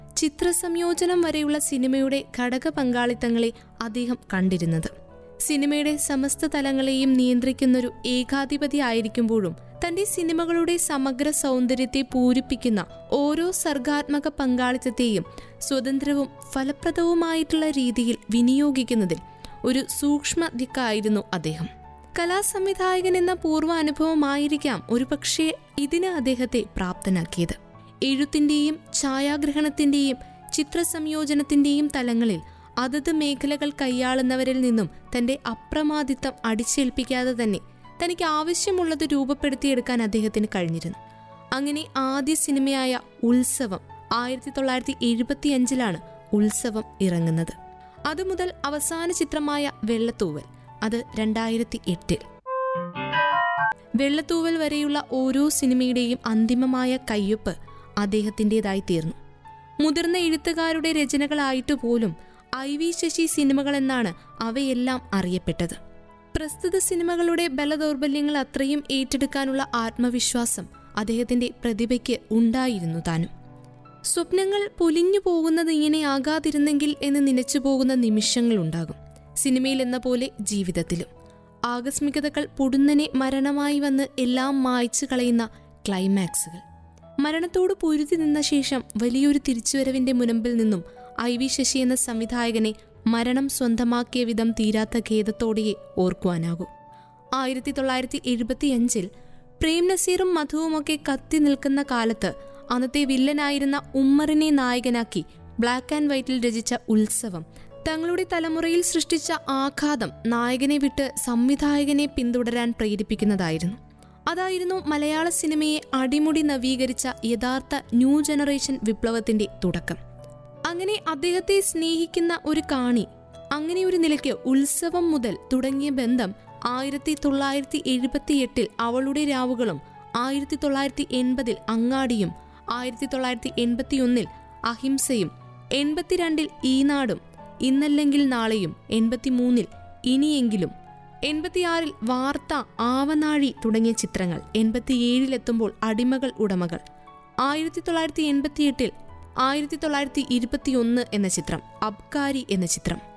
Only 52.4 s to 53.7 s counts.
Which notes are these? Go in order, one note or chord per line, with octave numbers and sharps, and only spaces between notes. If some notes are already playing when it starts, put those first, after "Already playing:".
C5
F3
C#2 G3 C4 D4
D5 D#5 G#5 B5 G6 G#6
F5 C6 A#6
A5 C#6 G6